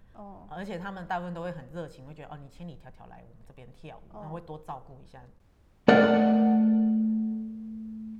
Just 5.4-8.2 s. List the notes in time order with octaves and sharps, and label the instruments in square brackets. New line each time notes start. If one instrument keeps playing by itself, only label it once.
[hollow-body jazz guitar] A3 A#4 D5 D#5 F#5